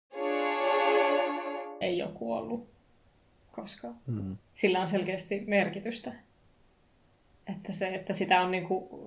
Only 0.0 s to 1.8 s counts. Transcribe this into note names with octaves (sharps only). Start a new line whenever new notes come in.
D4 F4 G#4 C#5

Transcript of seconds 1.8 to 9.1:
ei ole kuollut koska mm. sillä on selkeästi merkitystä. Että se, että sitä on niinku,